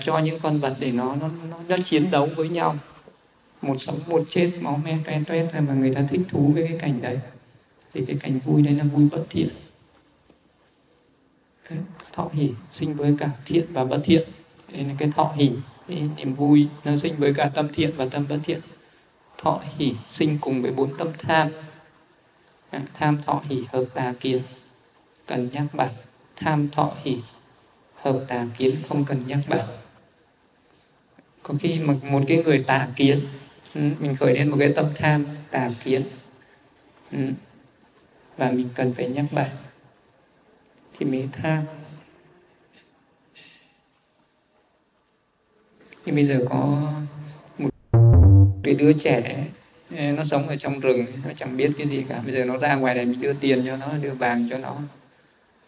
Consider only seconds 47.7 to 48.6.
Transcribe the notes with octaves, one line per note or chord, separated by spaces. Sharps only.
A#2
F2
G2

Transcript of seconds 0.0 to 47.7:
cho những con vật để nó nó nó, nó chiến đấu với nhau. Một sống một chết máu me toe toét mà người ta thích thú với cái cảnh đấy thì cái cảnh vui đấy là vui bất thiện. Thọ hỉ sinh với cả thiện và bất thiện. Đây là cái thọ hỉ cái niềm vui nó sinh với cả tâm thiện và tâm bất thiện. Thọ hỉ sinh cùng với bốn tâm tham. Tham thọ hỉ hợp tà kiến cần nhắc bản tham thọ hỷ hợp tà kiến không cần nhắc bản có khi mà một cái người tà kiến ừ, mình khởi lên một cái tâm tham tà kiến ừ, và mình cần phải nhắc bản thì mới tham. Thì bây giờ có một